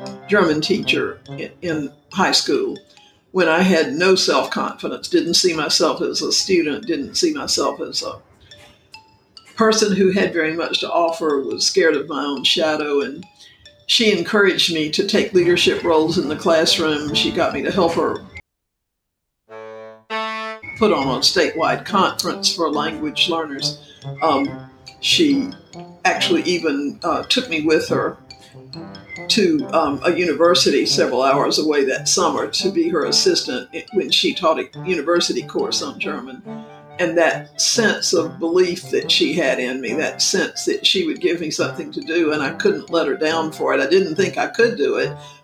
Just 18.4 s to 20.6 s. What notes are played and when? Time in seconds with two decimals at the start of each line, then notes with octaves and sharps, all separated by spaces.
19.49 A2
20.10 A3